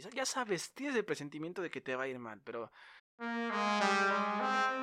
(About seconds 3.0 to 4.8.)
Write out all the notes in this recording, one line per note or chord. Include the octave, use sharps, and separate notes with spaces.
A#3
G#3
G3
G#3
C4